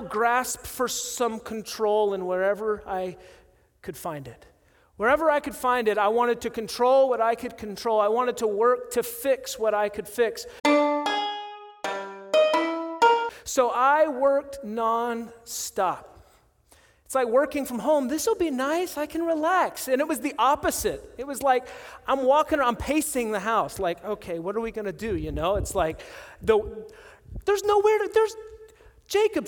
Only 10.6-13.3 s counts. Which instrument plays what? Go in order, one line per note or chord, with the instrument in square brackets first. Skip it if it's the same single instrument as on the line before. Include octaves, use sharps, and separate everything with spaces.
[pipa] D4
G#4
G3
D#5
E4
A#4